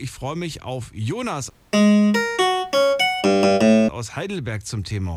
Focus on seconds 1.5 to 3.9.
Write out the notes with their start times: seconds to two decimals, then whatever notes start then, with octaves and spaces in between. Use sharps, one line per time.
1.73 G#3
2.14 A#4
2.39 F#4
2.73 C#4
3.00 F#5
3.24 G2
3.43 G2
3.61 A2